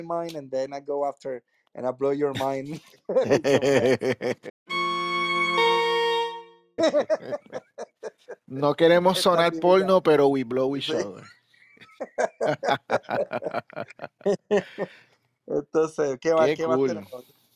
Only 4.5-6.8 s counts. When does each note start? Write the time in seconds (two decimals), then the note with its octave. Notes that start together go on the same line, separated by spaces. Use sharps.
4.69 F3 C#6
5.58 A#4